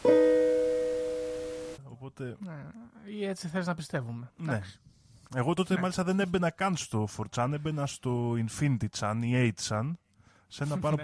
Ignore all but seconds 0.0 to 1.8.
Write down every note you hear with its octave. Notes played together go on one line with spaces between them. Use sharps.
D#4 B4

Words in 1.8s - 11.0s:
Οπότε... Ναι, ή έτσι θες να πιστεύουμε. Ναι. Εγώ τότε ναι. μάλιστα δεν έμπαινα καν στο 4chan, έμπαινα στο Infinity Chan ή 8chan σε ένα πάρα ναι.